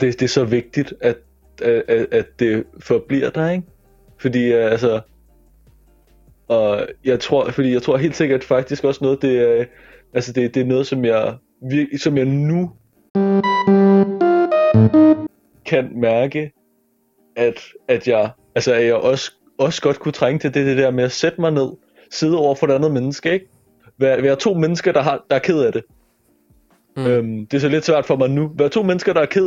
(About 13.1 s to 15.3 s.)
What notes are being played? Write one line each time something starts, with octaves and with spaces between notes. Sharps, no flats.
G3
B5
G3
F4
D#5
A2
D#4